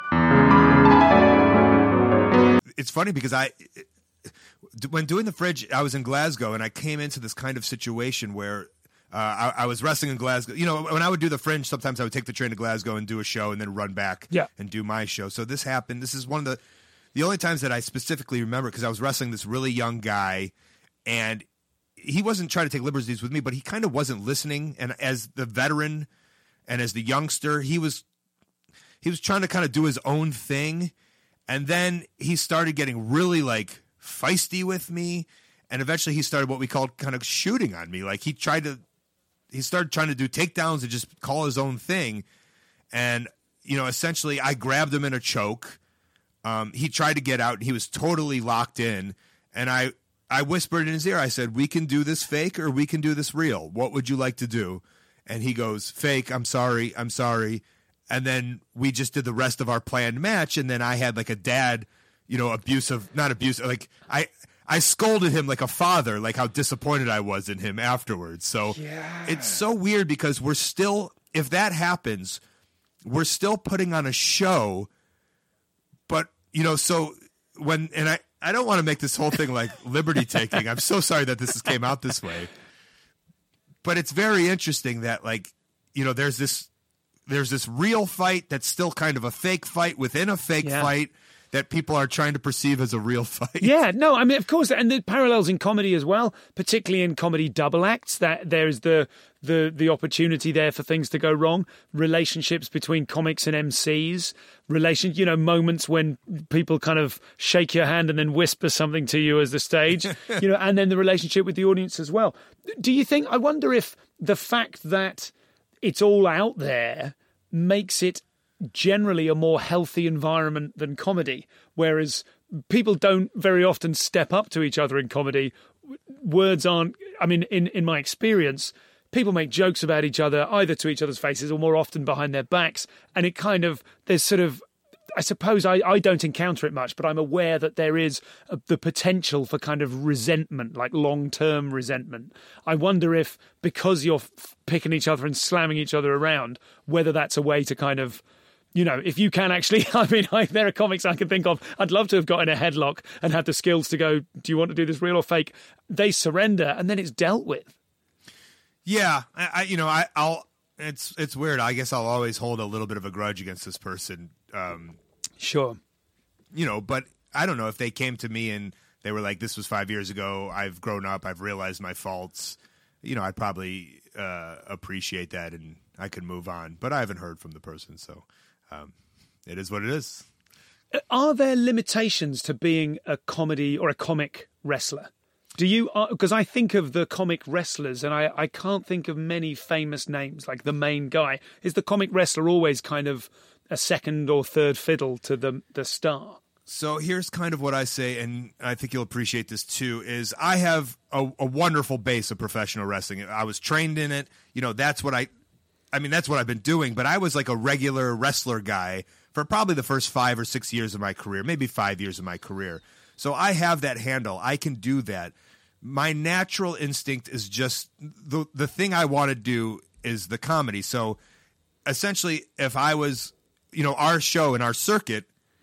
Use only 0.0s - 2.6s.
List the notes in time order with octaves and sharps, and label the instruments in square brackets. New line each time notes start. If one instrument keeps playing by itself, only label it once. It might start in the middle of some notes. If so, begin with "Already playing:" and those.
Already playing: [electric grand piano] D6 F#6
E2
C#3 G#3
E2 B5 D6
C#3 G#3
A5
G#2 G#5 B5
E5 G#5
F#3 A3 C#4 D5 F#5
D5
G#2
F#3 A3 C#4
G#2
F#3 B3
G#2 C#5
F#3 B3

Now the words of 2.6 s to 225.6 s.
it's funny because I, when doing the fringe, I was in Glasgow and I came into this kind of situation where uh, I, I was wrestling in Glasgow. You know, when I would do the fringe, sometimes I would take the train to Glasgow and do a show and then run back Yeah. and do my show. So this happened. This is one of the the only times that I specifically remember because I was wrestling this really young guy and he wasn't trying to take liberties with me, but he kind of wasn't listening. And as the veteran and as the youngster, he was he was trying to kind of do his own thing and then he started getting really like feisty with me and eventually he started what we called kind of shooting on me. Like he tried to, he started trying to do takedowns and just call his own thing, and you know, essentially, I grabbed him in a choke. Um, he tried to get out, and he was totally locked in, and I. I whispered in his ear, I said, We can do this fake or we can do this real. What would you like to do? And he goes, Fake, I'm sorry, I'm sorry and then we just did the rest of our planned match and then i had like a dad you know abusive not abusive like i i scolded him like a father like how disappointed i was in him afterwards so Yeah. it's so weird because we're still if that happens we're still putting on a show but you know so when and i i don't want to make this whole thing like liberty taking i'm so sorry that this has came out this way but it's very interesting that like you know there's this there's this real fight that's still kind of a fake fight within a fake Yeah. fight that people are trying to perceive as a real fight. Yeah, no, I mean, of course, and the parallels in comedy as well, particularly in comedy double acts. That there's the the the opportunity there for things to go wrong. Relationships between comics and MCs, relation, you know, moments when people kind of shake your hand and then whisper something to you as the stage, you know, and then the relationship with the audience as well. Do you think? I wonder if the fact that it's all out there makes it generally a more healthy environment than comedy. Whereas people don't very often step up to each other in comedy. Words aren't, I mean, in, in my experience, people make jokes about each other either to each other's faces or more often behind their backs. And it kind of, there's sort of, I suppose I, I don't encounter it much, but I'm aware that there is a, the potential for kind of resentment, like long term resentment. I wonder if because you're f- picking each other and slamming each other around, whether that's a way to kind of, you know, if you can actually, I mean, I, there are comics I can think of. I'd love to have got in a headlock and had the skills to go, do you want to do this real or fake? They surrender and then it's dealt with. Yeah, I, I you know, I, I'll. It's it's weird. I guess I'll always hold a little bit of a grudge against this person. Um, Sure. you know, but I don't know if they came to me and they were like, "This was five years ago. I've grown up. I've realized my faults." You know, I'd probably uh, appreciate that and I could move on. But I haven't heard from the person, so um, it is what it is. Are there limitations to being a comedy or a comic wrestler? Do you? Because I think of the comic wrestlers, and I, I can't think of many famous names. Like the main guy is the comic wrestler always kind of a second or third fiddle to the the star. So here's kind of what I say, and I think you'll appreciate this too. Is I have a, a wonderful base of professional wrestling. I was trained in it. You know, that's what I. I mean, that's what I've been doing. But I was like a regular wrestler guy for probably the first five or six years of my career, maybe five years of my career. So I have that handle. I can do that. My natural instinct is just the the thing I want to do is the comedy. So essentially, if I was, you know, our show and our circuit